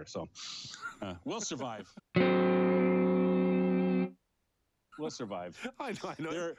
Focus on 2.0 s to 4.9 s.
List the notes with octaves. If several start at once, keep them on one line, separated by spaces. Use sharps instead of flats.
F#3 C4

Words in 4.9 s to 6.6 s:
We'll survive. I know. I know.